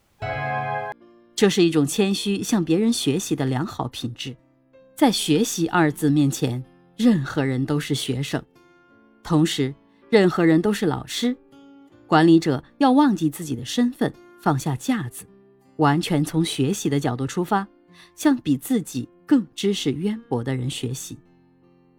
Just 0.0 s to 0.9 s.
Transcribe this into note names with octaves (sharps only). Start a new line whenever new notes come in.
A2 C#3 G#4 C5 E5 F#5 G#5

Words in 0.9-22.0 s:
这是一种谦虚向别人学习的良好品质。在“学习”二字面前，任何人都是学生。同时，任何人都是老师。管理者要忘记自己的身份，放下架子，完全从学习的角度出发，向比自己更知识渊博的人学习。